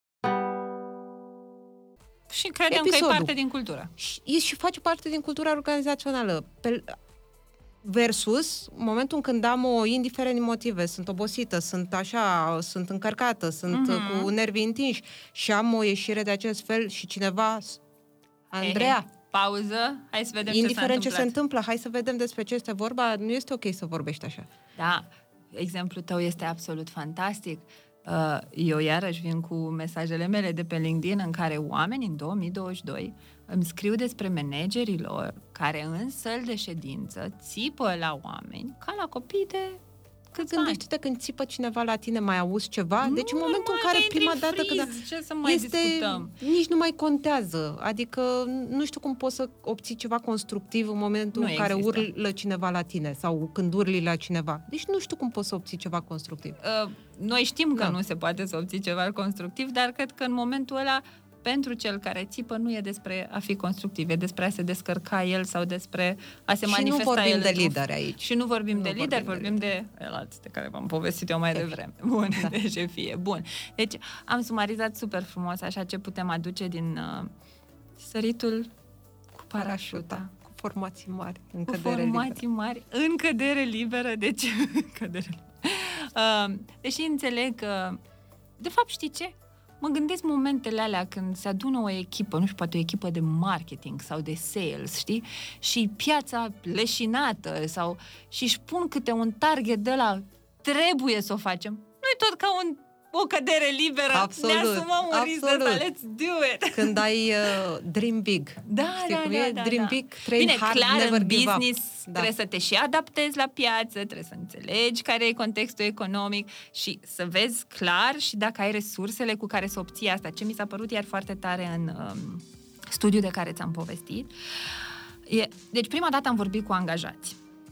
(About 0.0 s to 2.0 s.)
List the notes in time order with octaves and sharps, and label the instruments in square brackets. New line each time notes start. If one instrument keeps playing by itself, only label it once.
[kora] G3 B3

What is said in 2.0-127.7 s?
și credem episodul. că e parte din cultură. Și, și face parte din cultura organizațională. Pe, versus momentul în când am o, indiferent din motive, sunt obosită, sunt așa, sunt încărcată, sunt uh-huh. cu nervii întinși și am o ieșire de acest fel și cineva, Andreea, He, he. Pauză, hai să vedem indiferent ce ce se întâmplă, hai să vedem despre ce este vorba, nu este ok să vorbești așa. Da, exemplul tău este absolut fantastic. Uh, eu iarăși vin cu mesajele mele de pe LinkedIn în care oameni în 2022 îmi scriu despre managerii lor care în săl de ședință țipă la oameni ca la copii de câți Gândește-te ani. când țipă cineva la tine, mai auzi ceva? Nu, deci în momentul în normal care că intri prima în dată friz, când ce să mai este, discutăm? nici nu mai contează. Adică nu știu cum poți să obții ceva constructiv în momentul Nu în care există. urlă cineva la tine sau când urli la cineva. Deci nu știu cum poți să obții ceva constructiv. Uh, noi știm că Da. nu se poate să obții ceva constructiv, dar cred că în momentul ăla pentru cel care țipă nu e despre a fi constructiv, e despre a se descărca el sau despre a se Și nu manifesta vorbim el de într-un- lideri aici. Și nu vorbim Nu de vorbim lider, de vorbim de alții de care v-am povestit eu mai Șefi. devreme. Bun, Da. de șefie. Bun. Deci am sumarizat super frumos așa ce putem aduce din uh, săritul cu parașuta. Cu formații mari, în Cu cădere formații mari, în cădere liberă, deci cădere liberă. Uh, deși înțeleg că, de fapt, știi ce? Mă gândesc momentele alea când se adună o echipă, nu știu, poate o echipă de marketing sau de sales, știi? Și piața leșinată sau și își pun câte un target de la trebuie să o facem. Nu-i tot ca un, o cădere liberă, Absolut, ne asumăm un risc de absolut. ăsta, let's do it! Când ai uh, dream big. Da, Știi da, cum da, e? da, Dream da. big, train Bine, hard, clar, never în give up. business Da. trebuie să te și adaptezi la piață, trebuie să înțelegi care e contextul economic și să vezi clar și dacă ai resursele cu care să obții asta. Ce mi s-a părut iar foarte tare în um, studiul de care ți-am povestit. E, deci prima dată am vorbit cu angajați